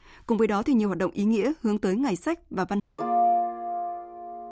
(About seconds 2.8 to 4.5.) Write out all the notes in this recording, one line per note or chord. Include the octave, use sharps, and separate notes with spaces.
A#3 F4 G#4 D5